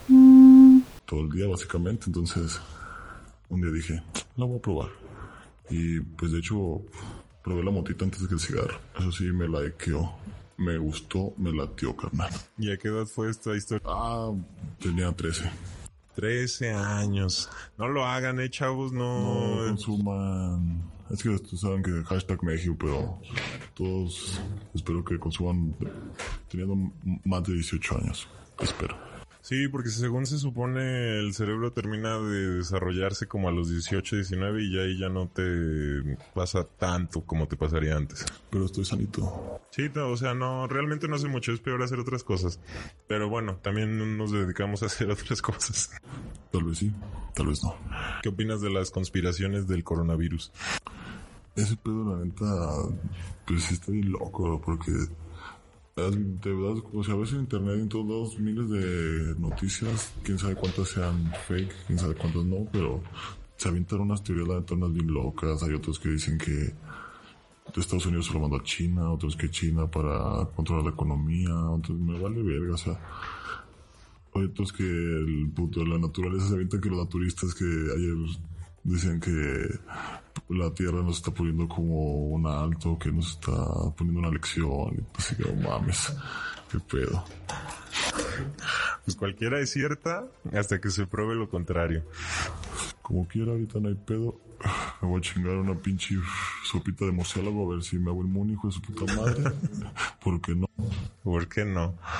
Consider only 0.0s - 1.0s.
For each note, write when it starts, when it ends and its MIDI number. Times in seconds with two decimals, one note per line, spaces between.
0.09 0.76 60